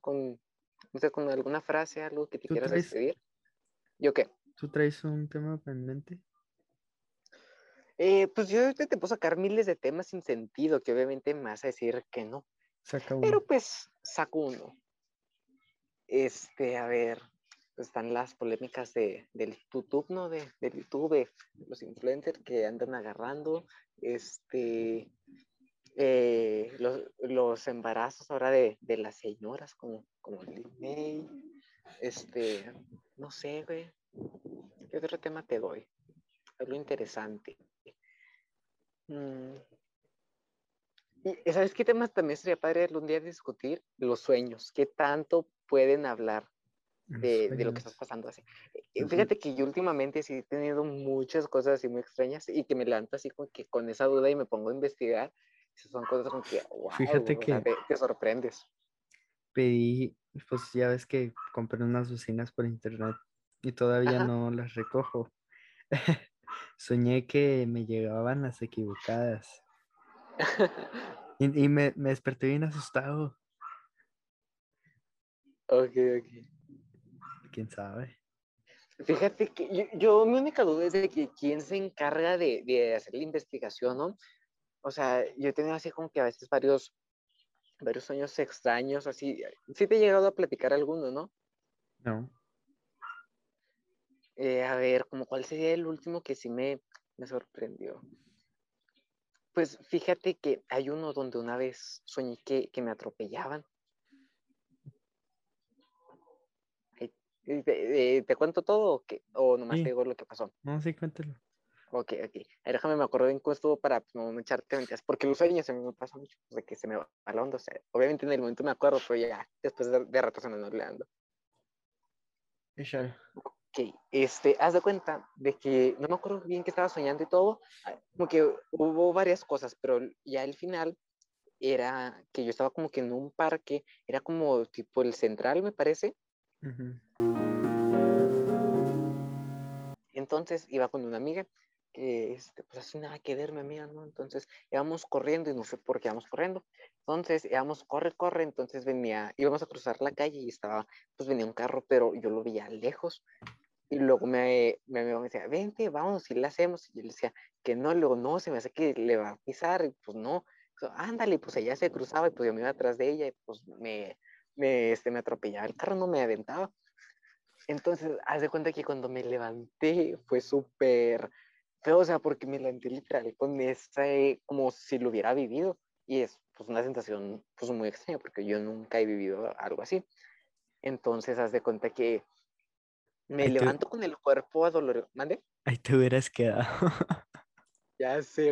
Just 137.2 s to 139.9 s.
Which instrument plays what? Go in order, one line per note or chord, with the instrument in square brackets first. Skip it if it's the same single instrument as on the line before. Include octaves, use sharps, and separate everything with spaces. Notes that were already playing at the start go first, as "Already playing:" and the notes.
Already playing: [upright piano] A#2 [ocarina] F4
[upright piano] G#3 D#4
[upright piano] A#2 [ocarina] F4
[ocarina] F4
[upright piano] G3 A#3 C#4
[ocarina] D#4
F4
G#4
[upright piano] C3 [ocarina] G4
[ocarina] F4
G4
[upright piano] G3 A#3 [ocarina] G#4
[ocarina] G#4
[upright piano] C#3 [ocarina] F4
[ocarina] F4
D#4